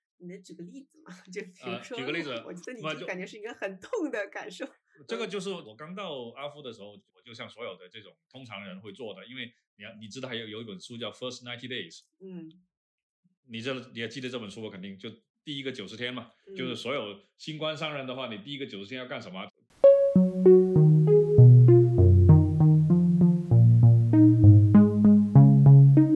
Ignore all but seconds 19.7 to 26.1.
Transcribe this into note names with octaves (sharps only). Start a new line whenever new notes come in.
C#5
F#3
F#4
D#3
G#4
B2
F4
F#2
D#3
D#3
F3
F3
A#2
A#2
D#4
G#2
G#3
G#3
C#3
C#3
D#4